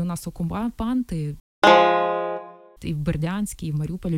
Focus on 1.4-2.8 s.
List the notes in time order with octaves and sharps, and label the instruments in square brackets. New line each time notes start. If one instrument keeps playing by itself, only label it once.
[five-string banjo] F3 G#3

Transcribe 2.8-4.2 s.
і в Бердянській, і в Маріуполі,